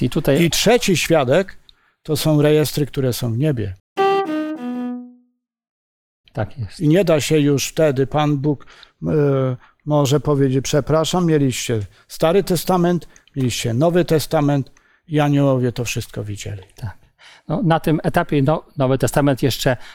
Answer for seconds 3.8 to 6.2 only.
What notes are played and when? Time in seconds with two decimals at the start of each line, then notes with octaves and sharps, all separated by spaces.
3.98 G4
4.29 D#4
4.59 B3